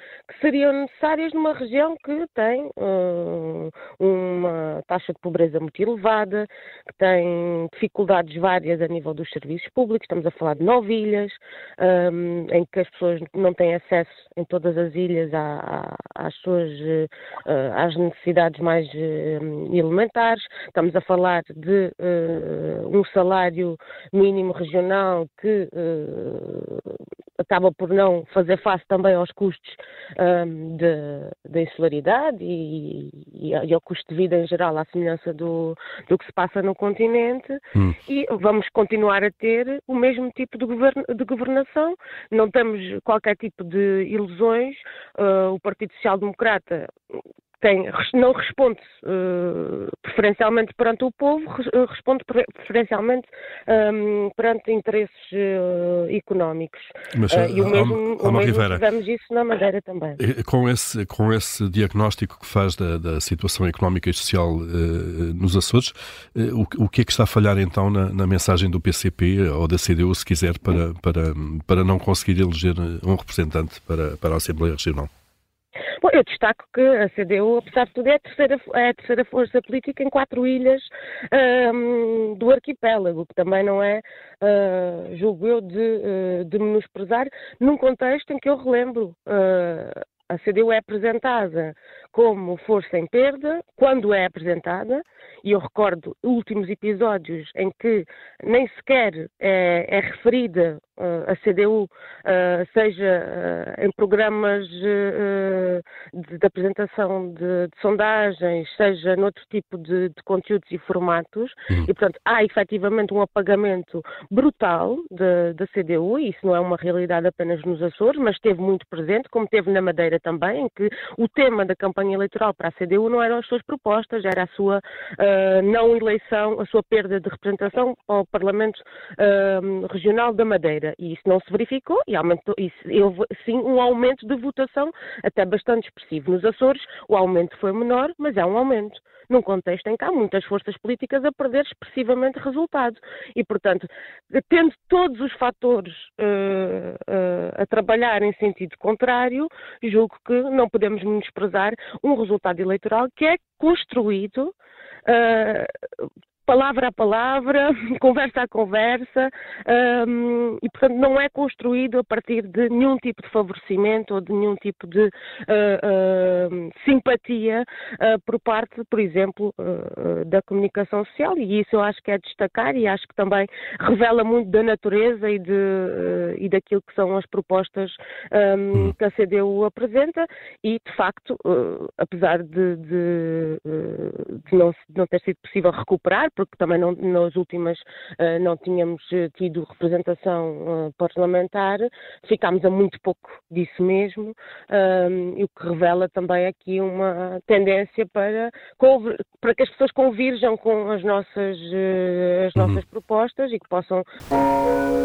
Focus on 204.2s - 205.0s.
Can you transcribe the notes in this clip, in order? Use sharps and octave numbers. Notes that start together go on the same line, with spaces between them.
C#3 A#4
B4